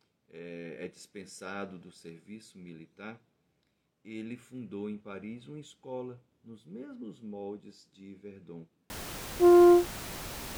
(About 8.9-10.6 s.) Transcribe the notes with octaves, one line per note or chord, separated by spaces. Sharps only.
F4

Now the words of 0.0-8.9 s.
é, é dispensado do serviço militar, ele fundou em Paris uma escola nos mesmos moldes de Verdun,